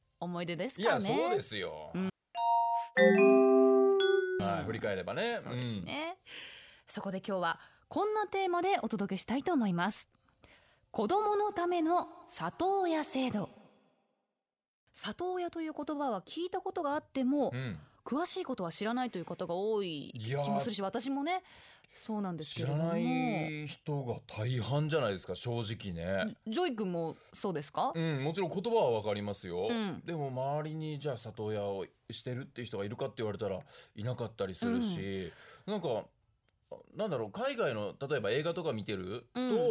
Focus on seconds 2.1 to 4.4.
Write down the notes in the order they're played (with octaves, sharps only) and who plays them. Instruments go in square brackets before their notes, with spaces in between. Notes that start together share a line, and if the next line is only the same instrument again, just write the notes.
[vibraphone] F5 A#5
[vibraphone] F#3 G#3 G4 [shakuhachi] C5
[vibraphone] C4 E5 [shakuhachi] G4
[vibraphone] F#4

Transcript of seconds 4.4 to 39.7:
はい、振り返ればね。そうですね、そこで今日はこんなテーマでお届けしたいと思います。子供のための里親制度。里親という言葉は聞いたことがあっても、うん、うん詳しいことは知らないという方が多い気もするし私もねそうなんですけ知らない人が大半じゃないですか正直ね。JOY君もそうですか、うん、もちろん言葉はわかりますよ、うん。でも周りにじゃあ里親をしてるっていう人がいるかって言われたらいなかったりするし、なんかなんだろう海外の例えば映画とか見てると、う